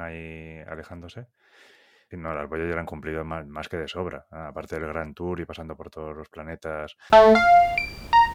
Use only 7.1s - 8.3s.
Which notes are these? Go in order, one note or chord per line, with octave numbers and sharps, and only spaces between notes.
A3
F5
D7
A#5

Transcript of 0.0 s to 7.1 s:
ahí alejándose. No, las Voyager han cumplido más, que de sobra. Aparte del Gran Tour y pasando por todos los planetas